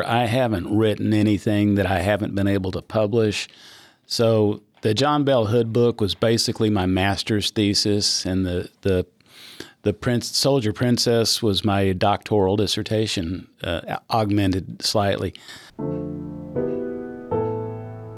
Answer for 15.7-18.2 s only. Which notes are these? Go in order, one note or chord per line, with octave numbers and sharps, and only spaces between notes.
F2 D3 A3
B2 B3 E4 G4 B4
A2 E3 B3 E4 A4